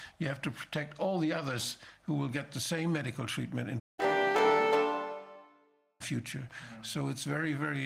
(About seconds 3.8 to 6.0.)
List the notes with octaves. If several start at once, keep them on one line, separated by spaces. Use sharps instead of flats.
E3 G3 A#3 D4 G4
E3 G3 A#3 D4 A4
G3 D4 F4